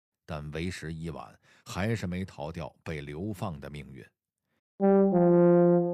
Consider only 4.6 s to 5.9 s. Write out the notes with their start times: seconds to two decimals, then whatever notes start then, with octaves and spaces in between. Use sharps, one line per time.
4.81 G3
5.13 F3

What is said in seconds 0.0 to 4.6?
但为时已晚，还是没逃掉被流放的命运。